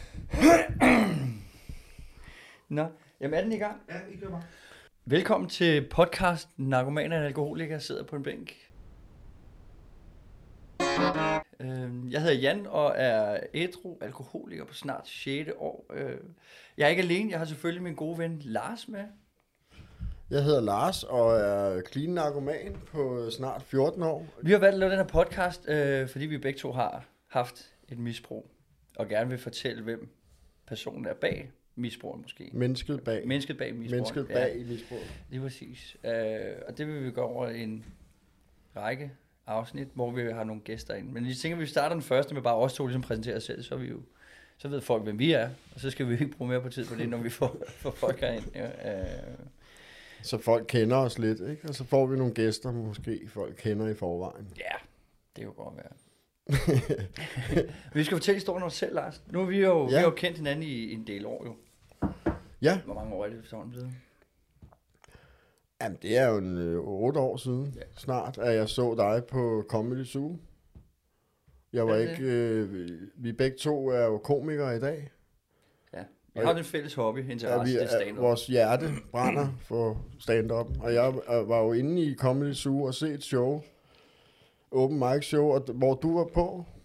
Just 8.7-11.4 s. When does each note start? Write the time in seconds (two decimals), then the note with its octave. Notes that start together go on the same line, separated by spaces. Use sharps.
10.80 C#3 C#4 F4
10.96 F2 D3 B3
11.14 D#3 G#3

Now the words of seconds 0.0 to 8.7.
Nå, jamen er den i gang? Ja, I gør bare. Velkommen til podcast Narkomaner og alkoholiker sidder på en bænk.